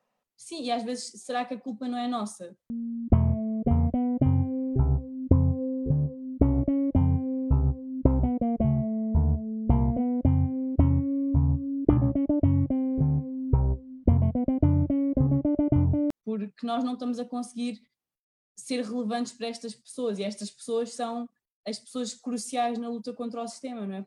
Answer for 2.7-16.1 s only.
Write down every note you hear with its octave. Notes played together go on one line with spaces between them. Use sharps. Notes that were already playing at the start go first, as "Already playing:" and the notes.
Already playing: A#3
E2 B2 A3
E2 C#3 A#3
B3
F#2 C#3 C4
C#2 C3
F2 C#3 C4
D2 D3
C2 B2 C#4
C#4
F2 C#3 C4
C#2 C3
C2 C3 C4
B3
A#3
D2 C#3 A3
D#2 D3
C2 A#2 A#3
B3
F2 C#3 C4
E2 C3 C#4
D#2 C#3
C#2 B2 D4
C#4
C#4
D4
F#2 C#3 C#4
C4
D2 D3
C2 C3
F2 C3 A#3
A3
B3
C4
F2 C#3 D4
C#4
D2 C#3 C4
C#4
D4
D4
F2 C3 D4
D4